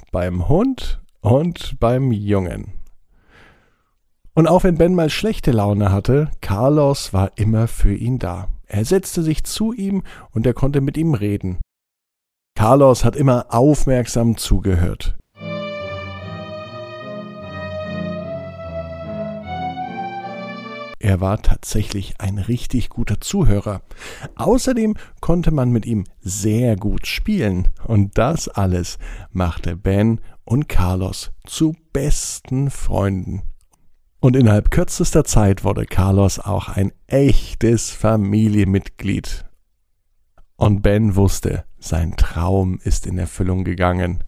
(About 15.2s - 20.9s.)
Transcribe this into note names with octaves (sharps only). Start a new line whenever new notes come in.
G#2 E3 G#3 D5
F#2 D3 G3
G#2 E3 G3 D#5
G3
A#2
C3 F3 G#3
F#2 D3 G3 D#5
F#2 D3 F3 G#3
F#2 C#3 F#3 E5
E2 C#3 E3
G#2 D#3 G#3
F2 C3 E3 G3 F#5
A#2 F#3 A3 G5
B2 F#3 A3 D5
A3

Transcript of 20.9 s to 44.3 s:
Er war tatsächlich ein richtig guter Zuhörer. Außerdem konnte man mit ihm sehr gut spielen. Und das alles machte Ben und Carlos zu besten Freunden. Und innerhalb kürzester Zeit wurde Carlos auch ein echtes Familienmitglied. Und Ben wusste, sein Traum ist in Erfüllung gegangen.